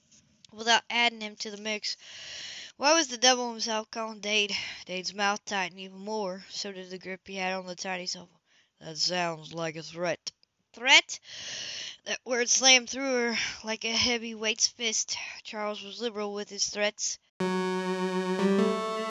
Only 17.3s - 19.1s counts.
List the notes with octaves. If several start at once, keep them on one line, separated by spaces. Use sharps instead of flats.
F#3
G3
A3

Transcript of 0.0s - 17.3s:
Without adding him to the mix, why was the devil himself calling Dade? Dade's mouth tightened even more. So did the grip he had on the tiny phone. That sounds like a threat. Threat? That word slammed through her like a heavy weight's fist. Charles was liberal with his threats.